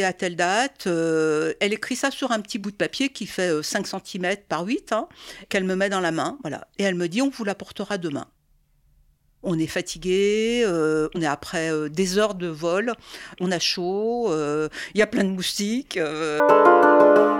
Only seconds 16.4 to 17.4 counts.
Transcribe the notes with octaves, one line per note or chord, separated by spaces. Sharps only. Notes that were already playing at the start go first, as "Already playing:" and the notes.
Already playing: D4 B4
G#3 A4
F4
D4
G#3
G#3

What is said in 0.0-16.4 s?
à telle date, euh, elle écrit ça sur un petit bout de papier qui fait 5 euh, cm par 8, hein, qu'elle me met dans la main, voilà. Et elle me dit on vous l'apportera demain. On est fatigué, euh, on est après euh, des heures de vol, on a chaud, euh, il y a plein de moustiques,